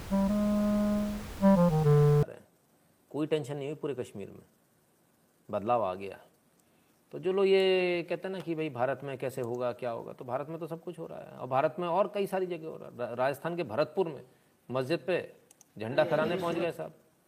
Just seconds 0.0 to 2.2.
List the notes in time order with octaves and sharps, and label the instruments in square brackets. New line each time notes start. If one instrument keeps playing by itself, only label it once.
[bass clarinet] G3
G#3
G3
F3
D#3
D3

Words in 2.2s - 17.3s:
रहे हैं। कोई टेंशन नहीं हुई पूरे कश्मीर में। बदलाव आ गया। तो जो लोग ये कहते हैं ना कि भाई भारत में कैसे होगा, क्या होगा तो भारत में तो सब कुछ हो रहा है। और भारत में और कई सारी जगह हो रहा है। राजस्थान के भरतपुर में मस्जिद पे झंडा फहराने पहुँच गए साहब।